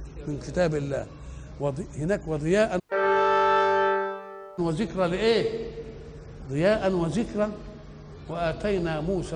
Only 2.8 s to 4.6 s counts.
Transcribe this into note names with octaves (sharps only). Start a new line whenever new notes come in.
G3 A4